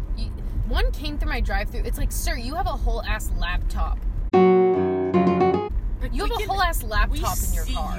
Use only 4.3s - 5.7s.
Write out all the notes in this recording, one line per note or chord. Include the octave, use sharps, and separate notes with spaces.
A#2 F#3 F#4
F#2 D#3 F#3
F2 C#3 F#3 F4
F4
F#4
G#4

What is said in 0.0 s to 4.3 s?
You, one came through my drive-through. It's like, sir, you have a whole ass laptop.